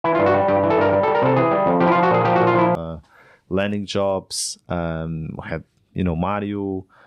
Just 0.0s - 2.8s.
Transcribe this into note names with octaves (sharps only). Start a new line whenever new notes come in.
E3 E4
F4
G2
F#4
G3
G2 G4
E3
A4
G2 A#4
G3
A4
G3
A#4
C3 A4
E3 G#4
G3
F2
F3 G4
E4
F4
F3
F#4
A#2 G#4
F3 G4
F#4
A#2
F4
F3 E4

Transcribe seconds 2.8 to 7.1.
of Landing Jobs. Um, we had you know Mario,